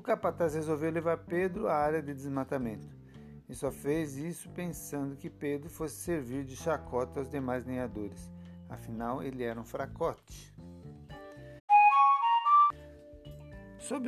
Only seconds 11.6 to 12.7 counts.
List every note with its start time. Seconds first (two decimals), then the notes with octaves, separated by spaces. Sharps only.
11.70 G#5
11.91 C#6
12.21 A#5
12.45 D6